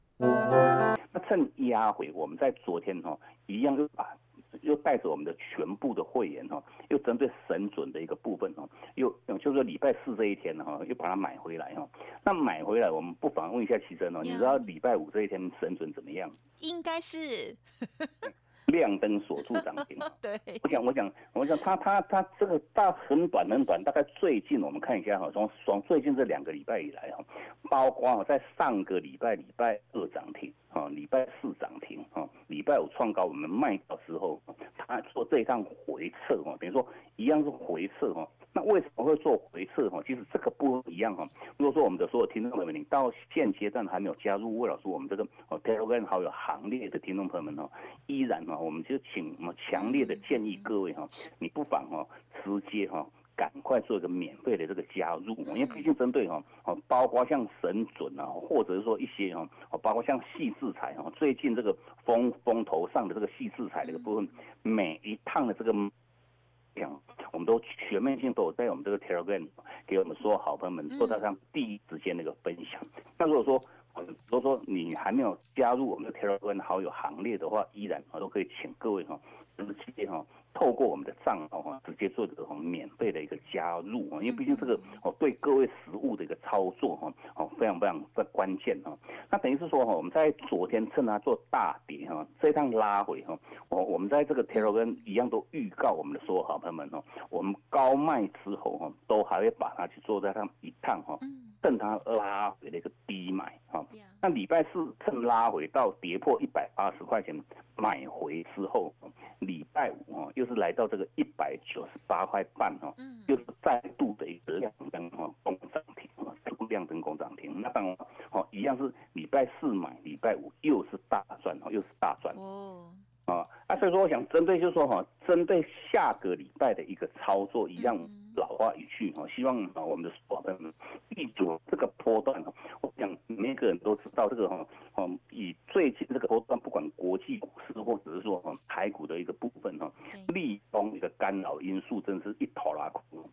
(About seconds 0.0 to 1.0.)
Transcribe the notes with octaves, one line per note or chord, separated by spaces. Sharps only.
B2 A3
C3 C4 F4
A3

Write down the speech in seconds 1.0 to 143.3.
那趁压回，我们在昨天哈，一样就把。又带着我们的全部的会员哈，又针对神准的一个部分哈，又就是说礼拜四这一天哈，又把它买回来哈。那买回来，我们不妨问一下齐珍哦，你知道礼拜五这一天神准怎么样？应该是。亮灯锁住涨停。对，我想，我想，我想，他他他这个大很短很短，大概最近我们看一下哈，从从最近这两个礼拜以来哈，包括在上个礼拜礼拜二涨停啊，礼拜四涨停啊，礼拜五创高我们卖掉之后，他做这一趟回撤哈，等于说一样是回撤哈。那为什么会做回撤哈？其实这个不一样哈。如果说我们的所有听众朋友们，你到现阶段还没有加入魏老师我们这个哦 Telegram 好友行列的听众朋友们哈，依然哈，我们就请我们强烈的建议各位哈，你不妨哈直接哈赶快做一个免费的这个加入，因为毕竟针对哈哦，包括像神准啊，或者是说一些哈哦，包括像细制裁哈，最近这个风风头上的这个细制裁的一个部分，每一趟的这个。讲，我们都全面性都有在我们这个 Telegram 给我们所有好朋友们做到上第一时间的一个分享。那如果说，如果说你还没有加入我们的 Telegram 好友行列的话，依然我都可以请各位哈，直接哈。透过我们的账号哈，直接做这个免费的一个加入啊，因为毕竟这个哦对各位实物的一个操作哈，哦非常非常的关键哈。那等于是说哈，我们在昨天趁它做大跌哈，这一趟拉回哈，我我们在这个 Telegram 一样都预告我们的所有好朋友们哈，我们高卖之后哈，都还会把它去做这趟一趟哈，趁它拉回的一个低买哈。那礼拜四趁拉回到跌破一百八十块钱买回之后，礼拜五哈。又是来到这个一百九十八块半哈，又是再度的一个亮灯哈，攻涨停啊，再度亮灯攻涨停。那当然哦，一样是礼拜四买，礼拜五又是大赚哦，又是大赚哦。啊，那所以说我想针对就是说哈，针对下个礼拜的一个操作，一样老话一句哈，希望啊我们的伙伴们记住这个波段哈，我想每个人都知道这个哈，哦以最近这个波段，不管国际股市或者是说哈台股的一个部分哈，利空一个干扰因素，真是一头拉苦。